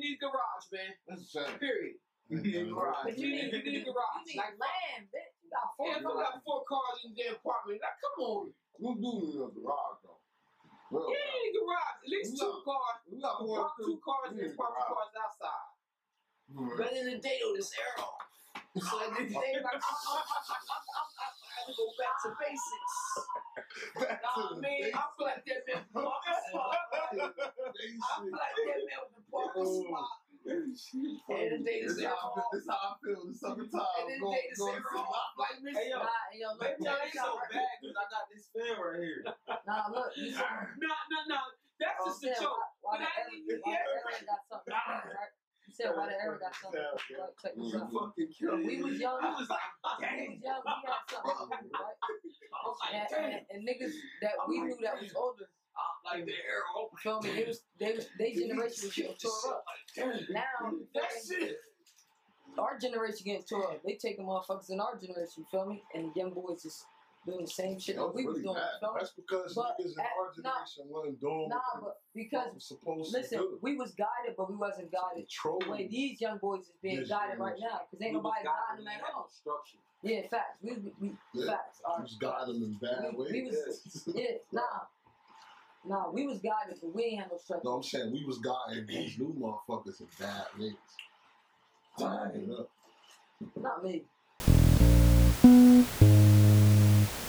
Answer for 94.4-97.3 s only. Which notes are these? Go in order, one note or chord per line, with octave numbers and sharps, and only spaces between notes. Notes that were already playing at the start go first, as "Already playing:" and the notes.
E1
A#1
B3
G#2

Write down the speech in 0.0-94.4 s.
need a garage, man. That's the same. Period. Man, But you need, you need a You garage. need Like, land, bitch. You got four yeah, if you cars. got four cars in the apartment, like, come on. You do need a garage though. Well, You need a garage. At least two No. cars. we got You more two cars in need and a park two garage. cars outside. Right. than in the day, though, this arrow. So at the day, like, I, I, I, I, I, I had to go back to basics. Nah, man, I feel like that man parking spot. I feel like that man with the parking spot. And the day, This this is how I feel. arrow. This is how I feel. The And summertime. then Going, they just going say, to like, Miss Hey, yo. Nah, yo, look, Maybe I ain't so bad because I got this fan right here. Nah, look, you said, No, no, no. That's oh, just a joke. why, why But I didn't- why the yeah. Got something, right? You said why the Aaron got something. to say, Right, check this out. fucking kill We was young. I was like, We was young. We had something to do, right? I was like, And, dang. and, and niggas that we knew that was older, I like the arrow. you feel me? They was, they was, they generation was getting tore up. Now, That's it. our generation getting tore up. They taking motherfuckers in our generation, you feel me? And young boys just doing the same shit that was we was doing, bad. you feel me? That's because But niggas in our generation wasn't doing Nah, what but because was supposed listen, to do. we was guided, but we wasn't guided the way these young boys is being Yes, guided right now. Cause ain't nobody guiding them at all. Structure. Yeah, facts. We, we, we Yeah. facts. Right. Just got them in bad We- ways. we was- Yeah, nah. Nah, we was guided, but we ain't had no structure. No, I'm saying we was guided these new motherfuckers in bad ways. Tying up. Not me.